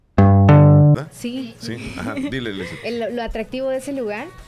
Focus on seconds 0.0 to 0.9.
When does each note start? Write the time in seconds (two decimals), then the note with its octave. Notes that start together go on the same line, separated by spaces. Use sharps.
0.18 G2
0.49 D3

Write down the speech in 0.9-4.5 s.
¿verdad? Sí. Sí, ajá. Dile, Leslie. El- lo atractivo de ese lugar.